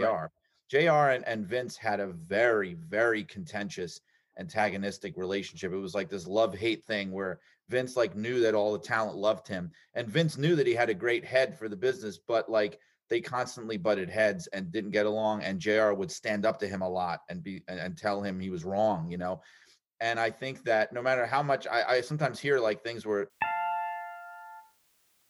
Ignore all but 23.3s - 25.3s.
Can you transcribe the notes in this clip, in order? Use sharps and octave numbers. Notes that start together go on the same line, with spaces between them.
F5 A5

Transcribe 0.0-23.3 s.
Right. Jr. And, and Vince had a very, very contentious antagonistic relationship. It was like this love hate thing where Vince like knew that all the talent loved him, and Vince knew that he had a great head for the business, but like they constantly butted heads and didn't get along. And Jr. would stand up to him a lot and be and, tell him he was wrong, you know. And I think that no matter how much I, I sometimes hear like things where